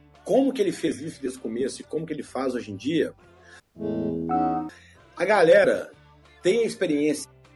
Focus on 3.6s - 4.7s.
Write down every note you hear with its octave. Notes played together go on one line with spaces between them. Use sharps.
E2 A2 G#3 A3
C#4 D#4 F#5 E6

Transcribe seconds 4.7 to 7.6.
a galera tem a experiência